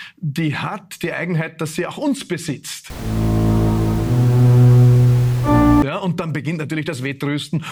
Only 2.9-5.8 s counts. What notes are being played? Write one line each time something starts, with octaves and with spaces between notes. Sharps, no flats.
A1
B2
A#1 D4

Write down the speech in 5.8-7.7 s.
Ja? Und dann beginnt natürlich das Wettrüsten.